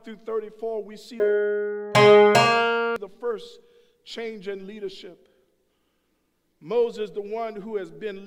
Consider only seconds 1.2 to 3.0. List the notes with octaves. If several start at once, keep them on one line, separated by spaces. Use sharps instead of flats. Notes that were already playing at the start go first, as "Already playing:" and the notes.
Already playing: G#3
G#3
A#3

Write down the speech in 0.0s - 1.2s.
through 34, we see